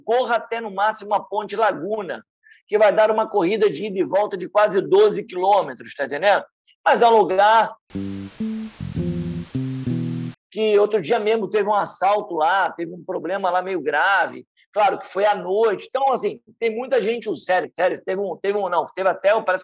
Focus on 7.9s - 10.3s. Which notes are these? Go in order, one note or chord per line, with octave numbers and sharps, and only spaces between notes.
G2
A3
F1
G#1 E2 C#3 F3
C3
B2 E3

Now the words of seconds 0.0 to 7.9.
Corra até no máximo a Ponte Laguna, que vai dar uma corrida de ida e volta de quase 12 quilômetros, está entendendo? Mas é um lugar